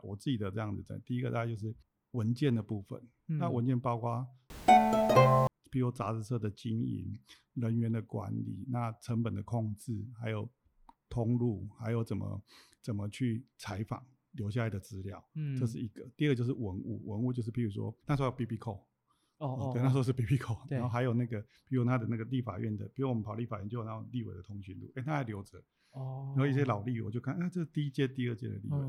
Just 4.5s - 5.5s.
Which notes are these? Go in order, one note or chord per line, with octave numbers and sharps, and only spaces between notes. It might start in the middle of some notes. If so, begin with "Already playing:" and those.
A3 F#5
E5
D#5
C3 C5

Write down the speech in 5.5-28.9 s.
比如杂志社的经营、人员的管理、那成本的控制，还有通路，还有怎么怎么去采访留下来的资料。嗯，这是一个。第二个就是文物，文物就是比如说那时候 B B 扣。哦，对，那时候是 B B 口，然后还有那个，比如他的那个立法院的，比如我们跑立法院就有那种立委的通讯录，哎，他还留着。哦，然后一些老立委，我就看，哎，这是第一届、第二届的立委。